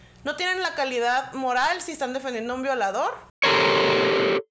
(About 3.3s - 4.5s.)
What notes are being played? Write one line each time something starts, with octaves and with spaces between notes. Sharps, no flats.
G4 A4 A#4 C5 C#5